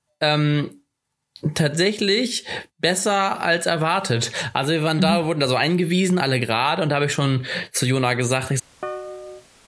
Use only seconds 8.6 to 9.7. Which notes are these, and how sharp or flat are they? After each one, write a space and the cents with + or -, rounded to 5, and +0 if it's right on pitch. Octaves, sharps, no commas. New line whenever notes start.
F#4 +0 D#5 -45